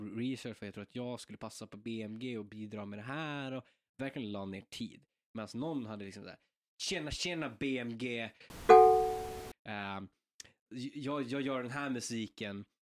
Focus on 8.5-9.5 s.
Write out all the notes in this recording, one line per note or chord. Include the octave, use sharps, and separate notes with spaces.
F#4 A4 F#5 G#5